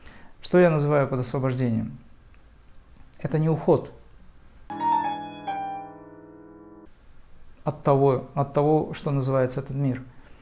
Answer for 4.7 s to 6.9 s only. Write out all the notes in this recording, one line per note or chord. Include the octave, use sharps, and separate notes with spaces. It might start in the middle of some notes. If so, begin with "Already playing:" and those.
Already playing: G#2 E3 D4 G#5
A#5
A5
G#5
G5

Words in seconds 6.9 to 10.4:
от того, от того, что называется этот мир.